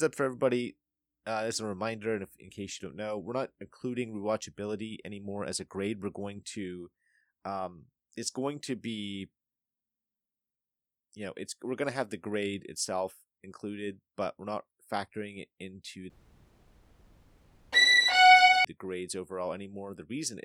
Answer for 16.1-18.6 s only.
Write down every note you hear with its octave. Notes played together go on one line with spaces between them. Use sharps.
B6
F#5